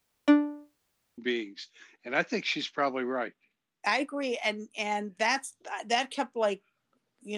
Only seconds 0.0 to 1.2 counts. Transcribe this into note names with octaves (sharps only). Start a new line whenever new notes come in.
D4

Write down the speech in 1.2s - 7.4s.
beings, and I think she's probably right. I agree, and and that's that kept like you